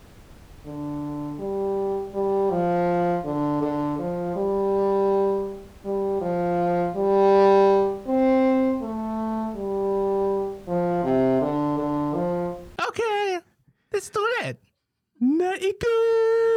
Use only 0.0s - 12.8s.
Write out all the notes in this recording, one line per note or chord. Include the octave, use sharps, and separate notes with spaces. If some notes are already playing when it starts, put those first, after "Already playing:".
D3
G3
G3
F3
D3
D3
F3
G3
G3
F3
G3
C4
A3
G3
F3
C3
D3
D3
F3